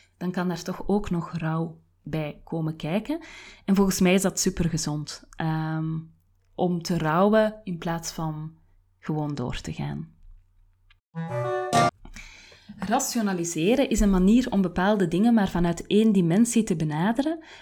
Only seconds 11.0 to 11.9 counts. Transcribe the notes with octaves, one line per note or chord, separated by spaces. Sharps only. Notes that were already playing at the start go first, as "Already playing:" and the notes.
E3
B2 D5
F#4
F2 C3 D#3 F5 D6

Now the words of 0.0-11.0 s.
dan kan daar toch ook nog rouw bij komen kijken. En volgens mij is dat super gezond. Um, om te rouwen in plaats van gewoon door te gaan.